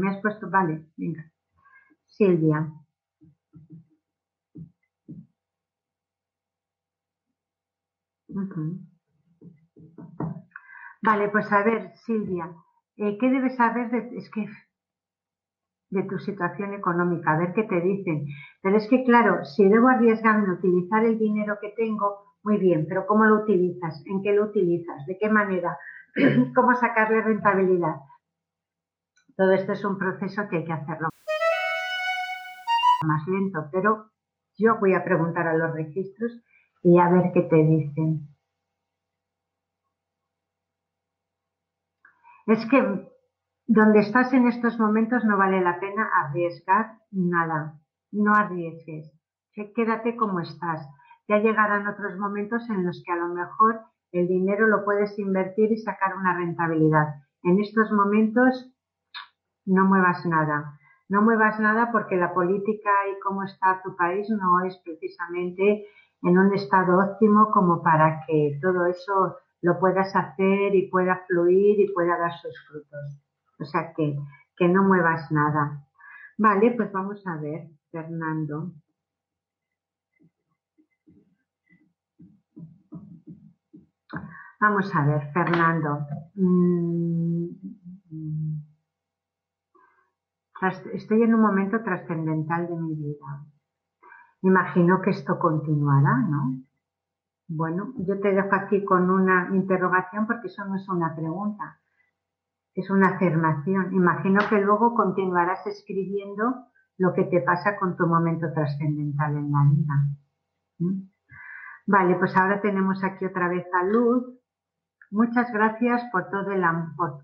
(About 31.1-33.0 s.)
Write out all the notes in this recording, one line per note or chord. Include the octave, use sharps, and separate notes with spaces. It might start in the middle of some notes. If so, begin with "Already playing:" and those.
D#5
E5
F#5
A#5
B5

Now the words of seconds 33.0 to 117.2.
más lento, pero yo voy a preguntar a los registros y a ver qué te dicen. Es que donde estás en estos momentos no vale la pena arriesgar nada. No arriesgues. Quédate como estás. Ya llegarán otros momentos en los que a lo mejor el dinero lo puedes invertir y sacar una rentabilidad. En estos momentos no muevas nada. No muevas nada porque la política y cómo está tu país no es precisamente en un estado óptimo como para que todo eso lo puedas hacer y pueda fluir y pueda dar sus frutos. O sea que, que no muevas nada. Vale, pues vamos a ver, Fernando. Vamos a ver, Fernando. Mm, estoy en un momento trascendental de mi vida. Imagino que esto continuará, ¿no? Bueno, yo te dejo aquí con una interrogación porque eso no es una pregunta, es una afirmación. Imagino que luego continuarás escribiendo lo que te pasa con tu momento trascendental en la vida. ¿Mm? Vale, pues ahora tenemos aquí otra vez a Luz. Muchas gracias por todo el amor,